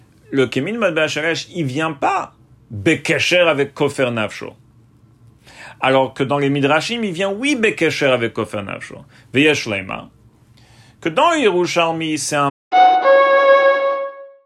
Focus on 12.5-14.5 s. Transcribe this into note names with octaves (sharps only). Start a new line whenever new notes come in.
F#5
C#5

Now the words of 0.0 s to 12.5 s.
le kemin madbea esh, il vient pas Bekesher avec Kofer Nafsho. Alors que dans les Midrashim, il vient oui Bekesher avec Kofer Nafsho. Veyesh Que dans Yerushalmi, c'est un